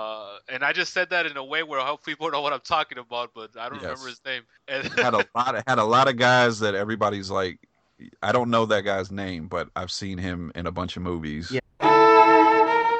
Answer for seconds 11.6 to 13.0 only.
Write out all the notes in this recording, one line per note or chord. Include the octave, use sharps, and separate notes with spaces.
E4 A4
A#4